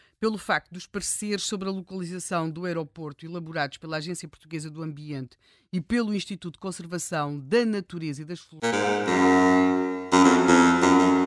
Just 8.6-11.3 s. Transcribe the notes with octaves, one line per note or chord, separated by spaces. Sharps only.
A#2
G#2
F#2
F#2
F2
F2
F#2
F#2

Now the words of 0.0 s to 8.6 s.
pelo facto dos pareceres sobre a localização do aeroporto elaborados pela Agência Portuguesa do Ambiente e pelo Instituto de Conservação da Natureza e das